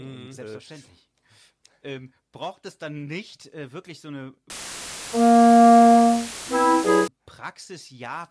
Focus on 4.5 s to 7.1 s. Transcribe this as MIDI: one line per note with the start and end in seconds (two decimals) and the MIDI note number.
5.15 6.24 58
6.50 6.78 59
6.50 6.78 60
6.50 6.78 64
6.84 7.01 43
6.84 7.01 54
6.84 7.01 64
6.84 7.01 68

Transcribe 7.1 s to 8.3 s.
Praxisjahr